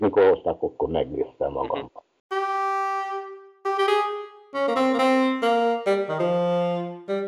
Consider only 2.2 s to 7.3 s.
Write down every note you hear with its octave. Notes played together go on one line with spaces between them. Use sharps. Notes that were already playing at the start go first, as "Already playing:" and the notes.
G4
G4
G4
G#4
C#4
A#3
C4
A#3
C4
A#3
G3
D#3
F3
G3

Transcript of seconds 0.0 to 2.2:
mikor hozták, akkor megnéztem magam. Uh-huh.